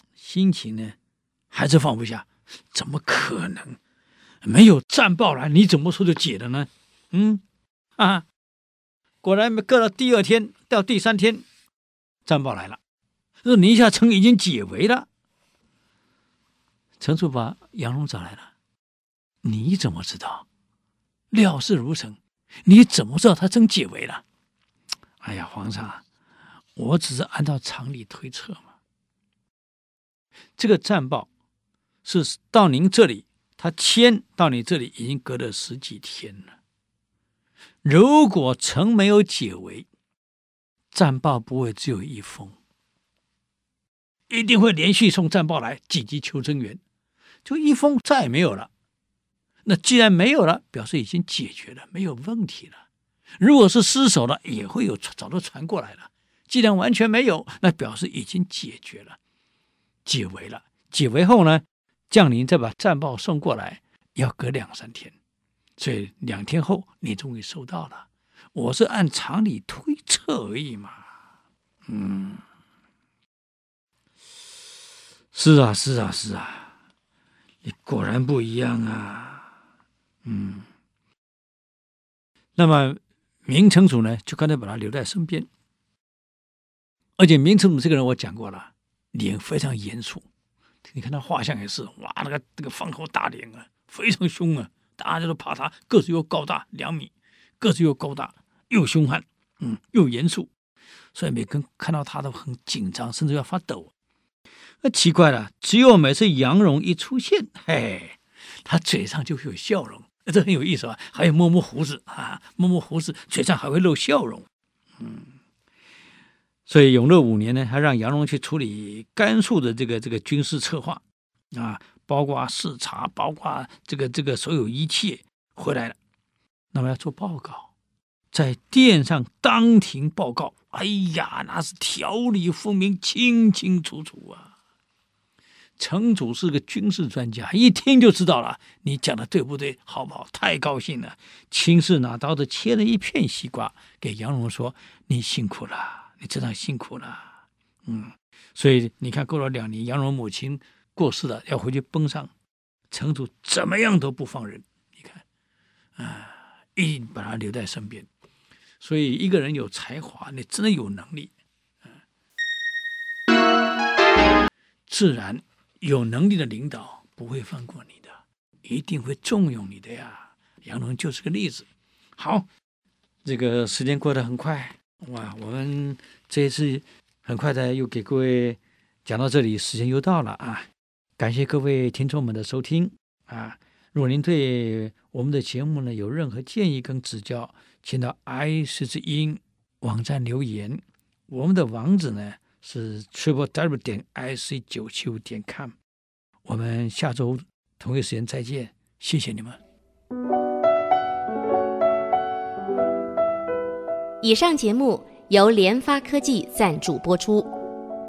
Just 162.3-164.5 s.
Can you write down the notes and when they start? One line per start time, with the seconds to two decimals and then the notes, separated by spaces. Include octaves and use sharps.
162.38 A#6
163.28 A#3 E4 F#4 E6 F#6
163.79 G#5
163.97 F4 G4 A4 D#5 C6
164.16 B1 G#3 D#4 G#4 G#6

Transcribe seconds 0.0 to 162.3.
心情呢还是放不下，怎么可能？没有战报来，你怎么说就解了呢？嗯，啊，果然隔了第二天到第三天，战报来了，说宁夏城已经解围了。城主把杨荣找来了，你怎么知道？料事如神，你怎么知道他真解围了？哎呀，皇上，我只是按照常理推测嘛。这个战报是到您这里。他签到你这里已经隔了十几天了。如果城没有解围，战报不会只有一封，一定会连续送战报来，紧急求增援。就一封再也没有了。那既然没有了，表示已经解决了，没有问题了。如果是失守了，也会有早都传过来了。既然完全没有，那表示已经解决了，解围了。解围后呢？将领再把战报送过来，要隔两三天，所以两天后你终于收到了。我是按常理推测而已嘛。嗯，是啊，是啊，是啊，你果然不一样啊。嗯，那么明成祖呢，就干脆把他留在身边，而且明成祖这个人我讲过了，脸非常严肃。你看他画像也是，哇，那个那个方头大脸啊，非常凶啊，大家都怕他，个子又高大两米，个子又高大又凶悍，嗯，又严肃，所以每个人看到他都很紧张，甚至要发抖。那奇怪了，只有每次杨荣一出现，嘿，他嘴上就会有笑容，这很有意思啊。还有摸摸胡子啊，摸摸胡子，嘴上还会露笑容。嗯，所以永乐五年呢，他让杨荣去处理甘肃的这个这个军事策划啊，包括视察，包括这个这个所有一切回来了，那么要做报告。在殿上当庭报告，哎呀，那是条理分明，清清楚楚啊！城主是个军事专家，一听就知道了，你讲的对不对，好不好？太高兴了，亲自拿刀子切了一片西瓜给杨荣说：“你辛苦了，你真的辛苦了。”嗯，所以你看，过了两年，杨荣母亲过世了，要回去奔丧，城主怎么样都不放人，你看，啊，一定把他留在身边。所以，一个人有才华，你真的有能力，嗯，